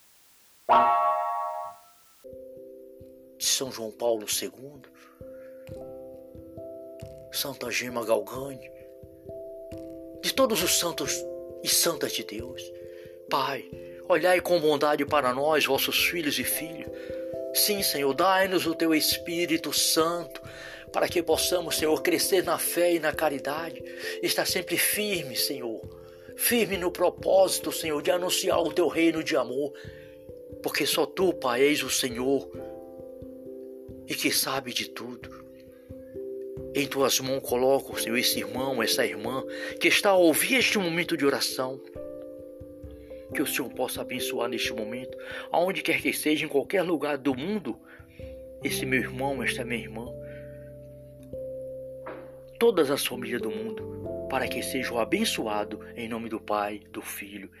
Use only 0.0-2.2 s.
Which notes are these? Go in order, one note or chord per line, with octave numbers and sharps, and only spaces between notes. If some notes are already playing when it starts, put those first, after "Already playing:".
D#5 F5 G#5 A#5 C#6 E6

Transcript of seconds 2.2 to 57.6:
de São João Paulo II, Santa Gema Galgani, de todos os santos e santas de Deus. Pai, olhai com bondade para nós, vossos filhos e filhas. Sim, Senhor, dai-nos o teu Espírito Santo, para que possamos, Senhor, crescer na fé e na caridade, estar sempre firme, Senhor, firme no propósito, Senhor, de anunciar o teu reino de amor, porque só tu, Pai, és o Senhor e que sabe de tudo. Em tuas mãos coloco, Senhor, esse irmão, essa irmã que está a ouvir este momento de oração. Que o Senhor possa abençoar neste momento, aonde quer que seja, em qualquer lugar do mundo, esse meu irmão, esta minha irmã. todas as famílias do mundo, para que sejam abençoados em nome do Pai, do Filho